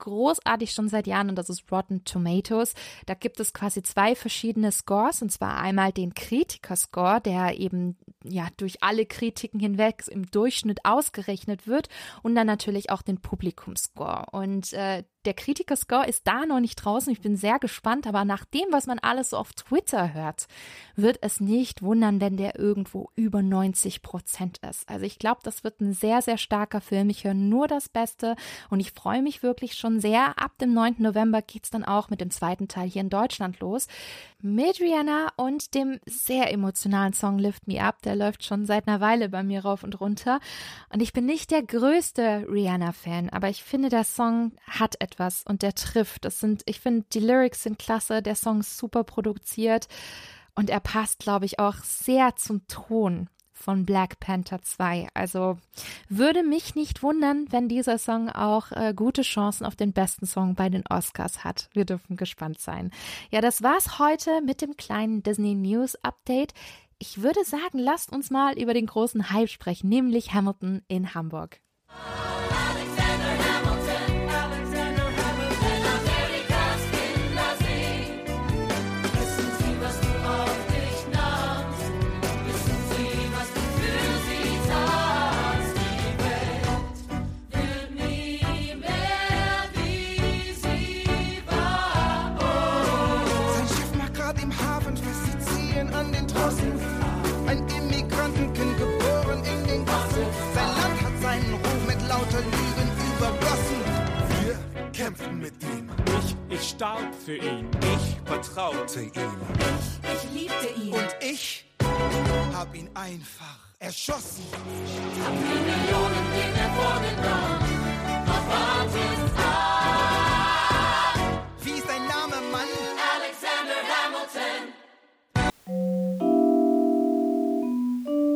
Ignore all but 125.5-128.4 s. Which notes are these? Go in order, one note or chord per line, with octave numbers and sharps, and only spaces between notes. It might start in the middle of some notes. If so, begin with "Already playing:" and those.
F#3 C5
B3 D4 E4 G4 E5 F5
B3
D4 D5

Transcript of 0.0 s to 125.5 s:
großartig schon seit Jahren und das ist Rotten Tomatoes. Da gibt es quasi zwei verschiedene Scores und zwar einmal den Kritiker-Score, der eben ja durch alle Kritiken hinweg im Durchschnitt ausgerechnet wird und dann natürlich auch den Publikumscore. Und äh, der Kritikerscore ist da noch nicht draußen. Ich bin sehr gespannt, aber nach dem, was man alles so auf Twitter hört, wird es nicht wundern, wenn der irgendwo über 90 Prozent ist. Also ich glaube, das wird ein sehr, sehr starker Film. Ich höre nur das Beste und ich freue mich wirklich schon sehr. Ab dem 9. November geht's dann auch mit dem zweiten Teil hier in Deutschland los. Mit Rihanna und dem sehr emotionalen Song Lift Me Up. Der läuft schon seit einer Weile bei mir rauf und runter. Und ich bin nicht der größte Rihanna-Fan, aber ich finde, der Song hat etwas etwas und der trifft. Das sind, ich finde, die Lyrics sind klasse, der Song ist super produziert und er passt, glaube ich, auch sehr zum Ton von Black Panther 2. Also würde mich nicht wundern, wenn dieser Song auch äh, gute Chancen auf den besten Song bei den Oscars hat. Wir dürfen gespannt sein. Ja, das war's heute mit dem kleinen Disney News Update. Ich würde sagen, lasst uns mal über den großen Hype sprechen, nämlich Hamilton in Hamburg. Ich starb für ihn. Ich vertraute ihm. Ich, ich liebte ihn. Und ich hab ihn einfach erschossen. Hab die Millionen vorgenommen. Was wartest ab? Wie ist dein Name, Mann? Alexander Hamilton.